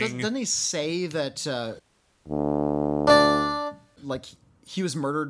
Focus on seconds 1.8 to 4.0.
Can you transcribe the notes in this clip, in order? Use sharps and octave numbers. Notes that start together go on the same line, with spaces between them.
D2
D4 D5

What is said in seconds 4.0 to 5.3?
like he was murdered,